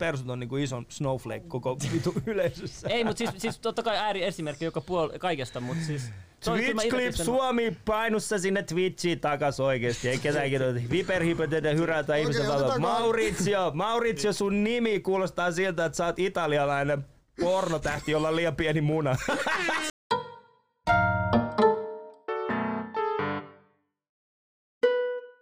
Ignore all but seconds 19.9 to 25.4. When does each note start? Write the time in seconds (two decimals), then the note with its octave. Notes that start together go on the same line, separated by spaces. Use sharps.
20.11 A#4 B4
20.87 A1 F#2 D#4 F5
21.33 A#2 C#4
21.58 G#3 A4
22.28 F#4 A4 D5
22.49 F#2 B2 A3 A6
22.94 G#4 A4 A5
23.19 G2 D3
24.83 B4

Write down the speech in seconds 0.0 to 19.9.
persut on niin kuin ison snowflake koko vitu yleisössä. Ei, mutta siis, siis totta kai ääri esimerkki joka puol kaikesta, mutta siis... toi- kyllä mä Twitch ite Clip pistän- Suomi painussa sinne Twitchiin takas oikeesti. Ei ketään kirjoita. Viperhypoteiden hyrätä ihmiset okay, otetaanko- Maurizio, Maurizio, sun nimi kuulostaa siltä, että sä oot italialainen pornotähti, jolla on liian pieni muna.